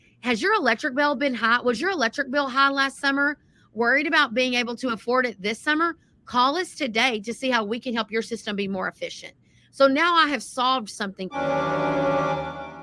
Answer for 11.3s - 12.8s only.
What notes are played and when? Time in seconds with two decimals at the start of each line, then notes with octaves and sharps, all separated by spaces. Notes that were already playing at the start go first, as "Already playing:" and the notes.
11.31 D#2 E3 F#3 C#4 D4 D6